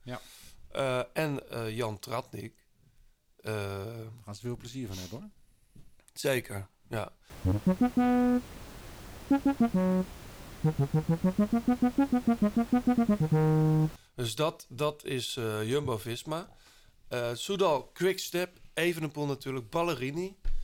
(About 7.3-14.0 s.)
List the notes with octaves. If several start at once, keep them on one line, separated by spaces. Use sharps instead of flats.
F#2
G#2
F#3
B3
B3
C#4
C#4
A#3
F#3
D#3
C#3
D#3
E3
F#3
G#3
A#3
B3
B3
C#4
B3
A#3
G#3
A#3
B3
B3
A#3
G#3
D#3
D#3